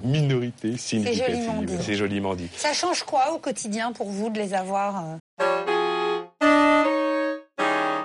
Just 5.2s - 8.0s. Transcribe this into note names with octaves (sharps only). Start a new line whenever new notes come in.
F3 G3 C#5
F3 C4 F#4 G#4
D4 D#5
D#4 C#5
D#3 G3 C#4 D#4 E4 G#4